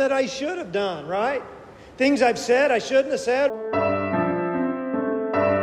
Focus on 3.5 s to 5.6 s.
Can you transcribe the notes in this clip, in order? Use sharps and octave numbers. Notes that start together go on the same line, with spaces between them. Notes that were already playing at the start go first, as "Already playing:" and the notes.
Already playing: A3
G2 E5
F3
C4
A3
G2 E5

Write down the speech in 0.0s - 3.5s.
that I should have done, right? things I've said I shouldn't have said,